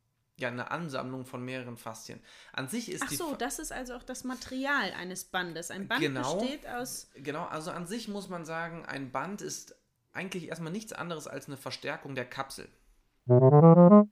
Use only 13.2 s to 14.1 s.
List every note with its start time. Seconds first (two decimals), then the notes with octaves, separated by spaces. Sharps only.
13.29 B2
13.40 C3
13.51 D3
13.61 E3
13.75 F3
13.89 G#3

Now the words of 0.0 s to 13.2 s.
ja, eine Ansammlung von mehreren Faszien. An sich ist Ach die so, Fa- das ist also auch das Material eines Bandes. Ein Band Genau. besteht aus. Genau, also an sich muss man sagen, ein Band ist eigentlich erstmal nichts anderes als eine Verstärkung der Kapsel